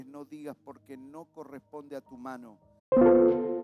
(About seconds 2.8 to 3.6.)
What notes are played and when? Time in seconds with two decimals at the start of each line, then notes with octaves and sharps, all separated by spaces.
2.92 C5
2.97 B3
3.01 F4
3.06 A4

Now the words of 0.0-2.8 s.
no digas, porque no corresponde a tu mano,